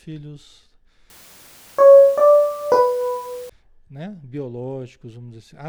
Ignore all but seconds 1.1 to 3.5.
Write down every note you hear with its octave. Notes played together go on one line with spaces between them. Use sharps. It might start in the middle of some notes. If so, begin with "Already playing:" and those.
C#5
D5
B4